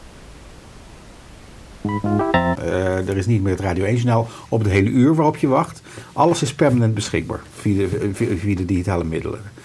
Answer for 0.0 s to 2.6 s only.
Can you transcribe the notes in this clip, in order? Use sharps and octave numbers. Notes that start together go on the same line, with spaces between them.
G#2 B5
G#2 F4
E4 G4
F2 C4 E5 A#5 A6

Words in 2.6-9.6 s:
Uh, er is niet meer het Radio 1 journaal op de hele uur waarop je wacht. Alles is permanent beschikbaar via de, via de digitale middelen.